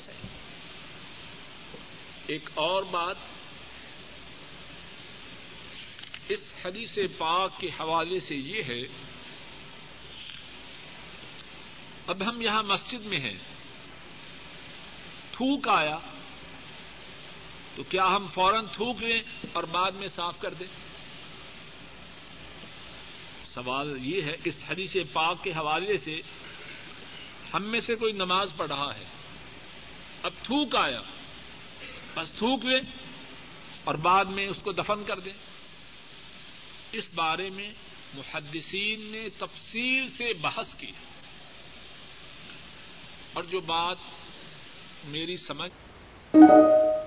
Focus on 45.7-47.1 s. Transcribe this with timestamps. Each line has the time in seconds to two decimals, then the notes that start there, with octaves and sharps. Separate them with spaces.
46.34 D#4
46.41 F#5
46.49 D#5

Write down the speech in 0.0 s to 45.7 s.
صحیح۔ ایک اور بات۔ اس حدیث پاک کے حوالے سے یہ ہے۔ اب ہم یہاں مسجد میں ہیں۔ تھوک آیا۔ تو کیا ہم فوراً تھوک لیں اور بعد میں صاف کر دیں؟ سوال یہ ہے، اس حدیث پاک کے حوالے سے ہم میں سے کوئی نماز پڑھ رہا ہے، اب تھوک آیا، بس تھوک لیں اور بعد میں اس کو دفن کر دیں۔ اس بارے میں محدثین نے تفصیل سے بحث کی۔ اور جو بات میری سمجھ